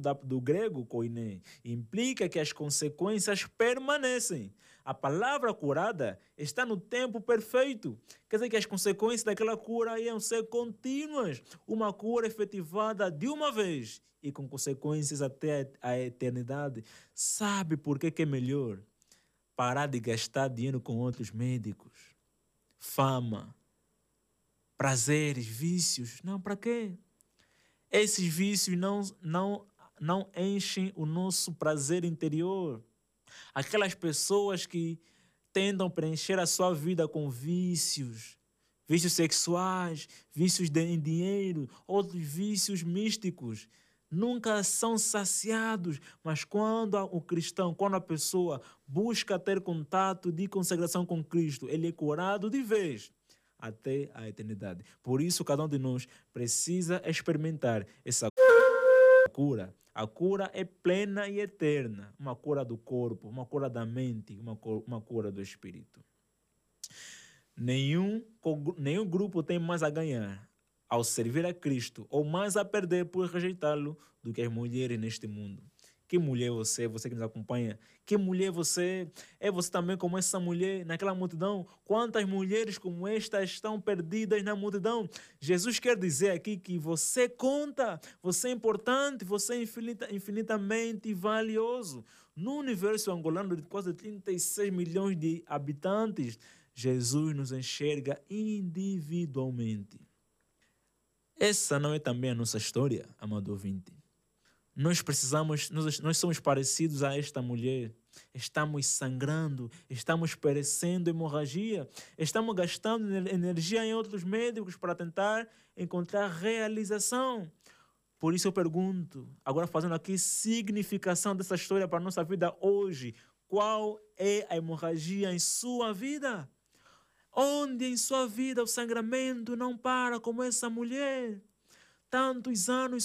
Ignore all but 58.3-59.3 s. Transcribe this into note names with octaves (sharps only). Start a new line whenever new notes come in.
C5
A#4
C5
C5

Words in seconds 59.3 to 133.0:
cura. A cura é plena e eterna. Uma cura do corpo, uma cura da mente, uma, uma cura do espírito. Nenhum, nenhum grupo tem mais a ganhar ao servir a Cristo ou mais a perder por rejeitá-lo do que as mulheres neste mundo. Que mulher você é, você que nos acompanha? Que mulher você é? É você também como essa mulher naquela multidão? Quantas mulheres como esta estão perdidas na multidão? Jesus quer dizer aqui que você conta, você é importante, você é infinita, infinitamente valioso. No universo angolano de quase 36 milhões de habitantes, Jesus nos enxerga individualmente. Essa não é também a nossa história, amado ouvinte. Nós precisamos, nós, nós somos parecidos a esta mulher. Estamos sangrando, estamos perecendo hemorragia, estamos gastando energia em outros médicos para tentar encontrar realização. Por isso eu pergunto, agora fazendo aqui significação dessa história para a nossa vida hoje, qual é a hemorragia em sua vida? Onde em sua vida o sangramento não para como essa mulher? Tantos anos